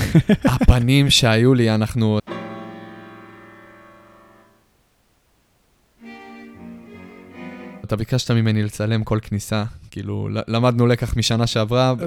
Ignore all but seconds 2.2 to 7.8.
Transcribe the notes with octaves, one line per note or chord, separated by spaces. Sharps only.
A#1 A2 F3 G3 G4 C#5
A#3 D4 G4
F2 A#2 A#3
F#2 A#3 G#4
F3 G3 B3 C4 B4 D#5